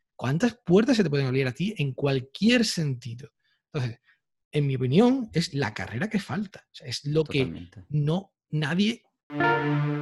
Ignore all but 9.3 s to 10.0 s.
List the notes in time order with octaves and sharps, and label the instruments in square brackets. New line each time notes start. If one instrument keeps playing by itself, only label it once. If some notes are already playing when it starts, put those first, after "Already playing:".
Already playing: [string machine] D3
[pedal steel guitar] F4 A#4